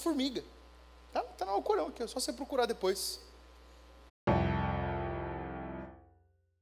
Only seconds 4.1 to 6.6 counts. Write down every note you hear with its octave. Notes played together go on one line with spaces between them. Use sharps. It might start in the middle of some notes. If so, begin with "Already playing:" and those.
C2 F2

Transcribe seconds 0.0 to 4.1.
formigas. Está tá no Alcorão aqui, é só você procurar depois.